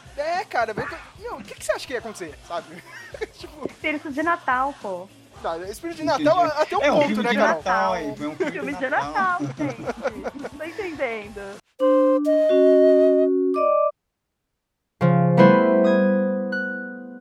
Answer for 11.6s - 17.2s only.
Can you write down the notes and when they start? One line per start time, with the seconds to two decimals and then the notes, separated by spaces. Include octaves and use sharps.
11.80 D4 C5
12.26 D#5
12.49 C#4 F#4
13.54 D5 D#5 D6
15.01 C#3 F3
15.37 G3 A3 B3 E4 B4 C5
15.84 D#6 G#6
16.52 F#6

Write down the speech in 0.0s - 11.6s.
é, cara, o que, que você acha que ia acontecer, sabe? tipo, Espírito de Natal, pô. Não, espírito de Natal até um é um ponto, filme né, de Carol? Natal, foi um filme, Filme de de Natal. Gente. Não tô entendendo.